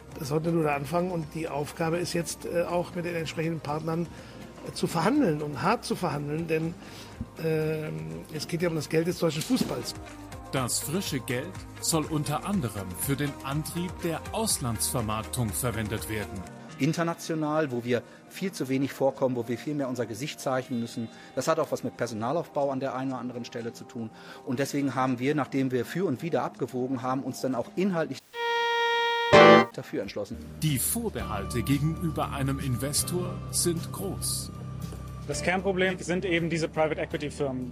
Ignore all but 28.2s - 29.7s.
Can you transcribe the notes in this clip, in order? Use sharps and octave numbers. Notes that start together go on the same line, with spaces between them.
A#4
A#2 E3 A3 F#4 G4 D5 C6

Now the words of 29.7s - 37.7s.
dafür entschlossen. Die Vorbehalte gegenüber einem Investor sind groß. Das Kernproblem sind eben diese Private Equity Firmen.